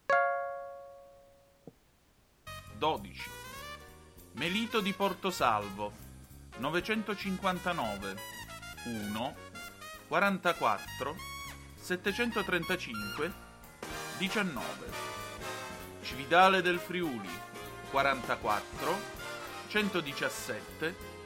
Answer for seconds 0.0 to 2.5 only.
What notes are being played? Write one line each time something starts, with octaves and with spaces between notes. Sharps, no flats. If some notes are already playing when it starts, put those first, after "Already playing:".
C#5 F5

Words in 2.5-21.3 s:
12 Melito di Portosalvo 959 1 44 735 19 Cividale del Friuli 44 117